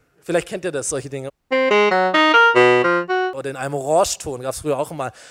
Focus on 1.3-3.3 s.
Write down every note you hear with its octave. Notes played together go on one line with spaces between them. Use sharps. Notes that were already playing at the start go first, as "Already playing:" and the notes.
C4
G#3
F#3
D#4
A#4
B2
F3
F#4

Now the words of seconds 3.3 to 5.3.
Oder in einem Orangeton, gab es früher auch mal.